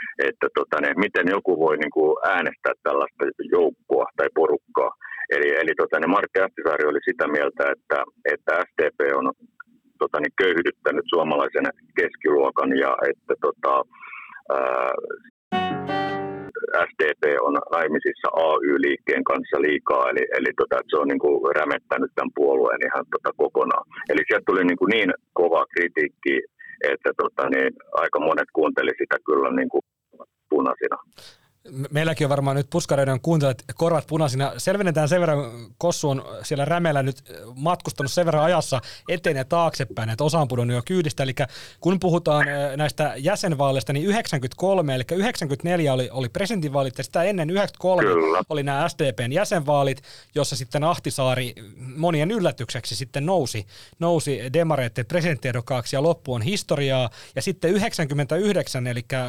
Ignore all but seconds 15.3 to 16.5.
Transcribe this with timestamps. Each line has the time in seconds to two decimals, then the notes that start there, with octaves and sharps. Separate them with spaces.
15.52 F#2 F#4
15.71 C#3
15.88 D4 G4
16.07 G3